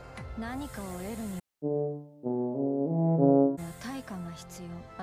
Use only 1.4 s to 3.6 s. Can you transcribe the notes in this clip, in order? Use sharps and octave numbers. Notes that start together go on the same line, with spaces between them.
D3
B2
C#3
E3
C#3